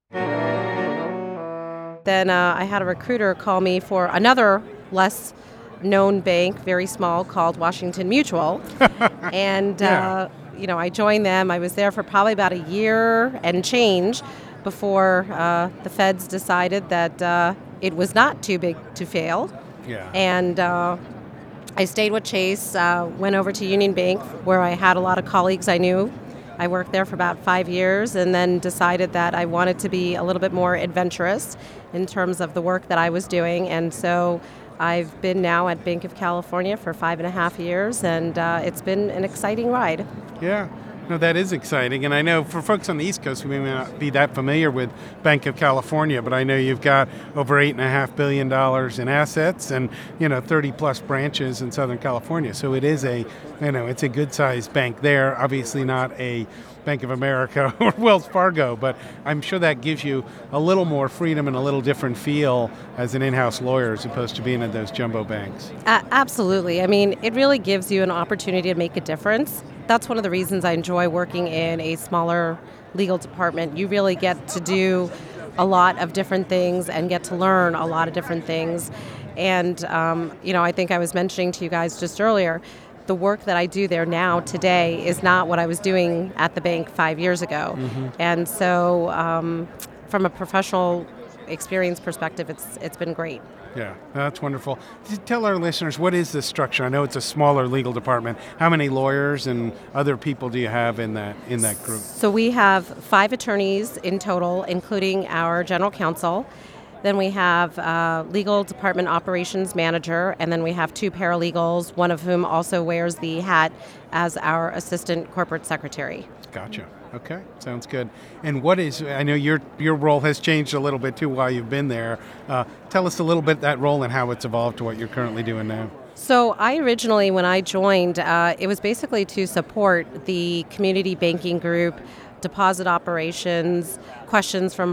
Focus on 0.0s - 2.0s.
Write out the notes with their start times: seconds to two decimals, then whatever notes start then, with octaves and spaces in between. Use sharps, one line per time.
0.14 A#2 F#3 G3 A#3 D4 A#4
0.27 D3
0.35 E3
0.54 F#3
0.75 F#3
0.88 D3
0.97 E3
1.06 F#3
1.36 E3